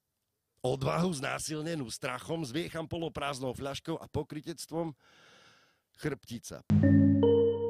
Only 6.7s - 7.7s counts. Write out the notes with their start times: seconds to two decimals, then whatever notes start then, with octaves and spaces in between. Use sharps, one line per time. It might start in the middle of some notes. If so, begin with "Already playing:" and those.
Already playing: G2 D#3 G#3
6.83 C#4
7.23 A#4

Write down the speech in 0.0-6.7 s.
Odvahu znásilnenú strachom zviecham poloprázdnou fľaškou a pokritectvom chrbtica